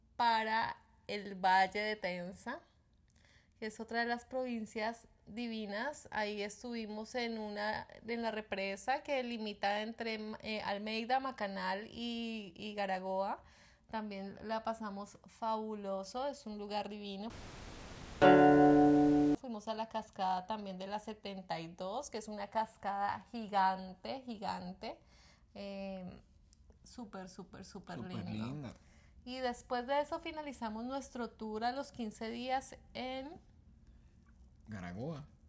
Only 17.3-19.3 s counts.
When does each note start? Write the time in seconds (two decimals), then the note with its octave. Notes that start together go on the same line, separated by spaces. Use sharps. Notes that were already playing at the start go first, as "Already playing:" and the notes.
18.22 D3 F#3 F5